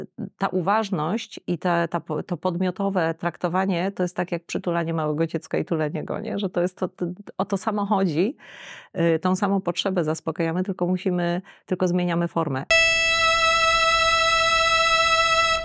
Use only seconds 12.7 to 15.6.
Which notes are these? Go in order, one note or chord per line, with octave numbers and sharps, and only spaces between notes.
E5 E6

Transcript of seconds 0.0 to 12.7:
ta uważność i ta, ta, to podmiotowe traktowanie to jest tak jak przytulanie małego dziecka i tulenie go, nie? Że to jest to, o to samo chodzi, y, tą samą potrzebę zaspokajamy, tylko musimy, tylko zmieniamy formę.